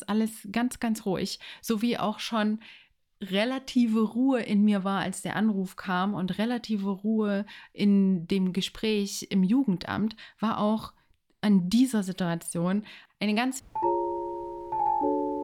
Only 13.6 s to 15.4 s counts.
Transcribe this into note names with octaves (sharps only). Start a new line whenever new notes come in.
A5
F4 G#4 C#5 A#5
A5
G#5
A5
D4 F#4 A4 C#5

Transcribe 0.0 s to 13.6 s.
alles ganz, ganz ruhig. So wie auch schon relative Ruhe in mir war, als der Anruf kam und relative Ruhe in dem Gespräch im Jugendamt, war auch an dieser Situation eine ganz